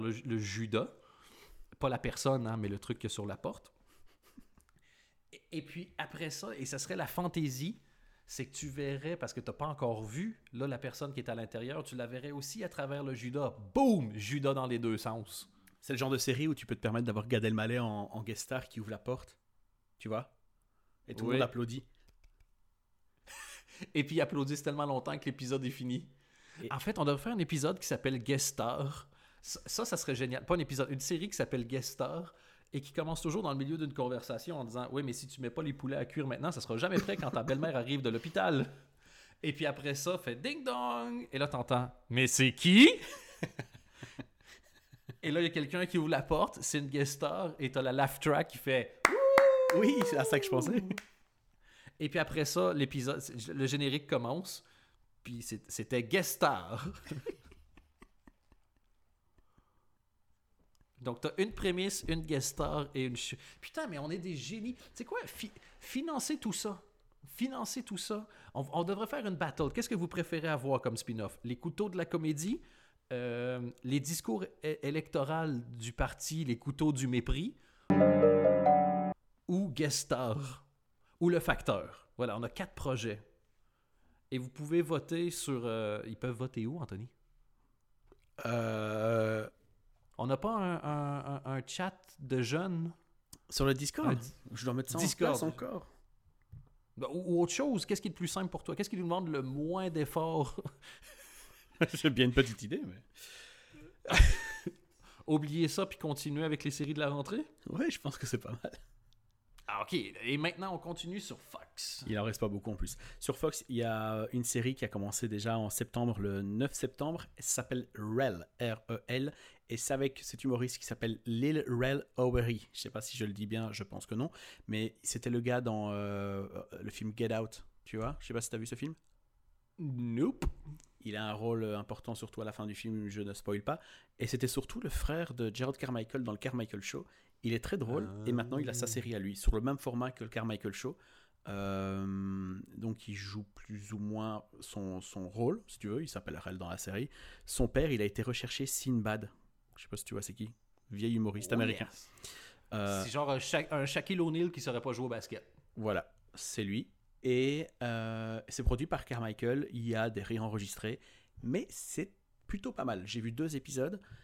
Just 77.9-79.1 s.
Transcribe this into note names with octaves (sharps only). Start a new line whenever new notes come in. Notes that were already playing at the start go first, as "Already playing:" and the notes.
Already playing: F#2 D3 G3
C5 D#5
A#4 D5
C5 D#5
D5 F#5